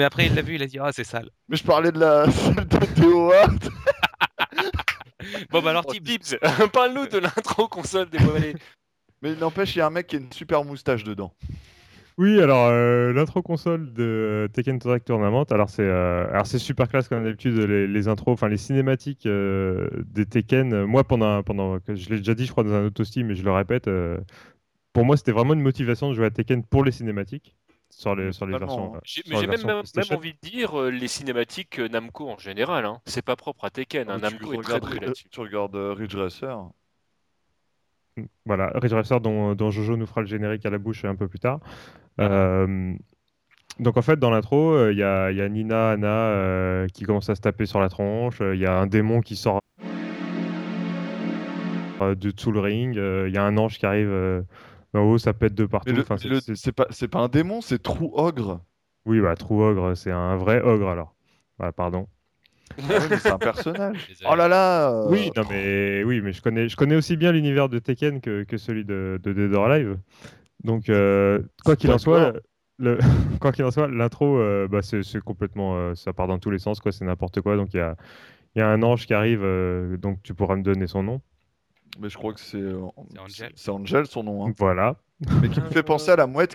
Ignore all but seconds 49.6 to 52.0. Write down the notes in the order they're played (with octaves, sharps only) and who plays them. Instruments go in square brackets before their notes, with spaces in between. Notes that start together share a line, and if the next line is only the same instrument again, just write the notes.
[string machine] F3 F#3 A3 C#4 D#4